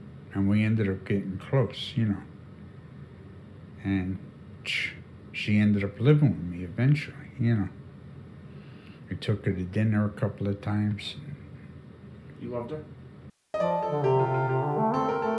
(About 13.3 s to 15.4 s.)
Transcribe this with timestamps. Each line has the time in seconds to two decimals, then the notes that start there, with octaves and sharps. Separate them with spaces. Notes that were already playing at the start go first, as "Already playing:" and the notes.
13.54 D#5
13.60 F3 D5
13.82 A4
13.90 D3
14.04 C3 G4
14.19 F4
14.26 C3
14.34 F4
14.48 C3 G4
14.64 D3
14.78 A3
14.93 C4 A4
15.09 A#4
15.22 A3 A4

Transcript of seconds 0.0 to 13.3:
and we ended up getting close, you know. And she ended up living with me eventually, you know. I took her to dinner a couple of times. You loved her?